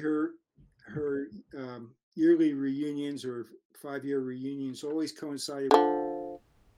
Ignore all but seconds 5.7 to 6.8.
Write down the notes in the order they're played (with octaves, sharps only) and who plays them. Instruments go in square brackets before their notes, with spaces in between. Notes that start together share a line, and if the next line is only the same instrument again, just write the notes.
[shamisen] D3 F3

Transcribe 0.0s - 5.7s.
her her um, yearly reunions or five year reunions always coincided